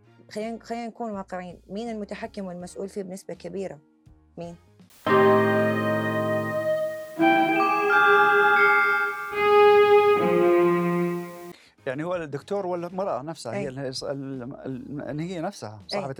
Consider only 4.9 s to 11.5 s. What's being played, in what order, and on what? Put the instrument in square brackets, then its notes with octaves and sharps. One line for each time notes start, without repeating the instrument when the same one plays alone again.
[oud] A2 G4 [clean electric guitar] D#3 C4 D#4 [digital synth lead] D#5
[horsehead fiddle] E4 G5
[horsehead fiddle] G#4 [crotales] D6 E7
[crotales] F6 G6
F6 C7 C#7
[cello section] G#4
F3